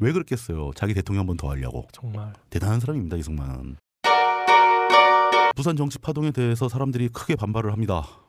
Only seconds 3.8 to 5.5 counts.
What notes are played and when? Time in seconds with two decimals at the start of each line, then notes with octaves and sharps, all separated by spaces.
4.04 F#4 A#4 D5
4.47 F#4 A#4 D5
4.90 F#4 A#4 D5
5.32 F#4 A#4 D5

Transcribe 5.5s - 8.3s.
부산 정치 파동에 대해서 사람들이 크게 반발을 합니다.